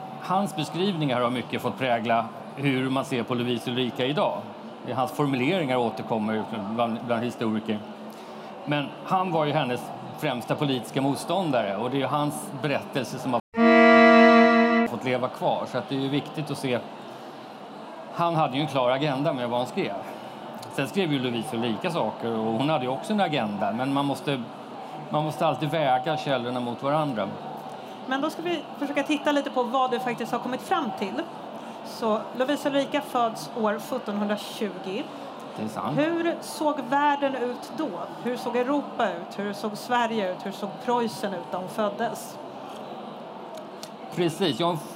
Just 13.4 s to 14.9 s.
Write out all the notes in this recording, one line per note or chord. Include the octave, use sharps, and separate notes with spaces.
A#3 E4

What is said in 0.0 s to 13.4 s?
hans beskrivningar har mycket fått prägla hur man ser på Lovisa Ulrika idag. Hans formuleringar återkommer bland, bland historiker. Men han var ju hennes främsta politiska motståndare och det är hans berättelse som har